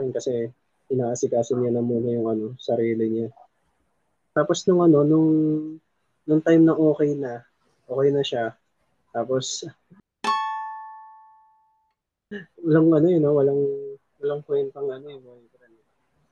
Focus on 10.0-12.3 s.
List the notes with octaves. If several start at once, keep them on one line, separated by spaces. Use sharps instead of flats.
A5 C#6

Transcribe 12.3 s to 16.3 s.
walang ano yun, no? walang walang kwentang ano yung boyfriend.